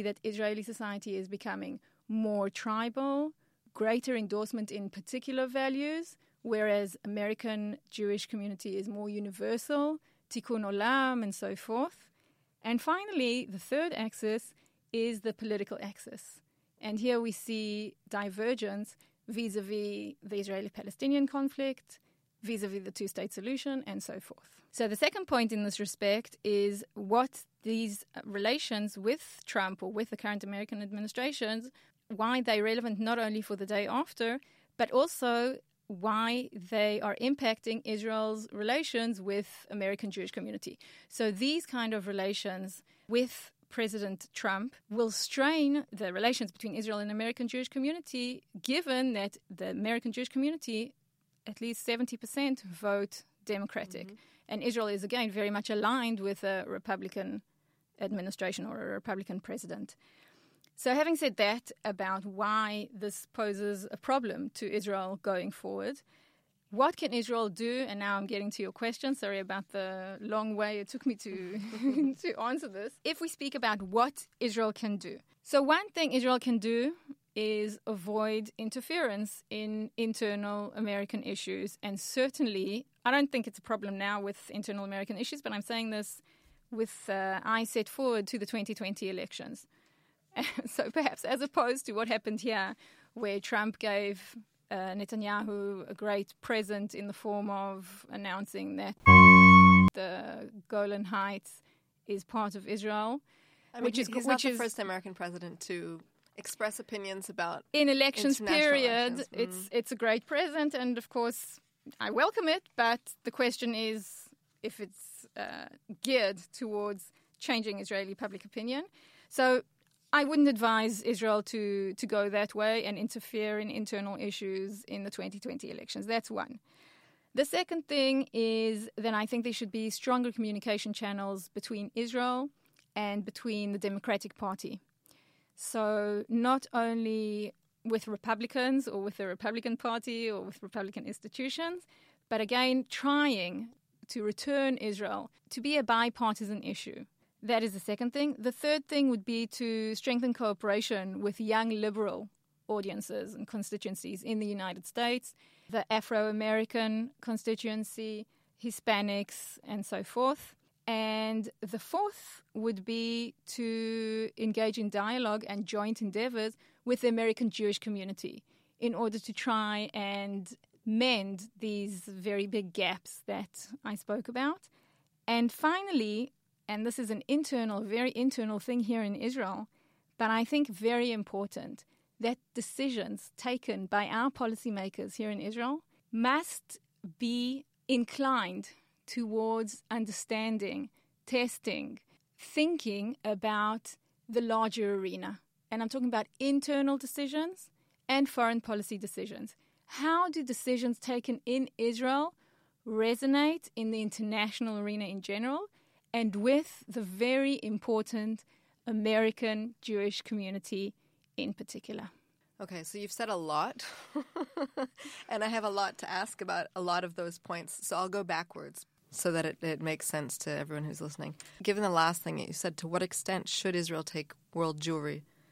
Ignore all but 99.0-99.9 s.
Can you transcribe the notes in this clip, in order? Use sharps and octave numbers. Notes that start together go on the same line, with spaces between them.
F#2 F#3 C6 C#6